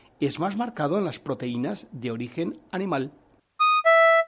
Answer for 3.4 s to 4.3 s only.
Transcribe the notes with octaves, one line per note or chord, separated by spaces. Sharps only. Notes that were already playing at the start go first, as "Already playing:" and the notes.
D#6
E5